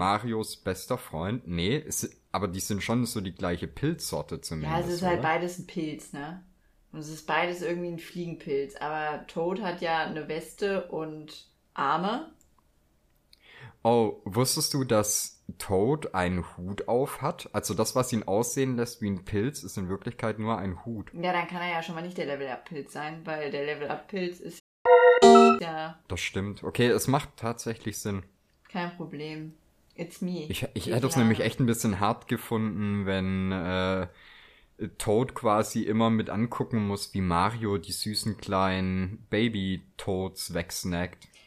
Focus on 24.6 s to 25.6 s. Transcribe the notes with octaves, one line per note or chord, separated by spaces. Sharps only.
B4 F5 A#5
A#3 G4
E6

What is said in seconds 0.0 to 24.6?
Marios bester Freund? Nee, es, aber die sind schon so die gleiche Pilzsorte zumindest. Ja, es ist halt oder? beides ein Pilz, ne? Und es ist beides irgendwie ein Fliegenpilz. Aber Toad hat ja eine Weste und Arme. Oh, wusstest du, dass Toad einen Hut auf hat? Also das, was ihn aussehen lässt wie ein Pilz, ist in Wirklichkeit nur ein Hut. Ja, dann kann er ja schon mal nicht der Level-Up-Pilz sein, weil der Level-Up-Pilz ist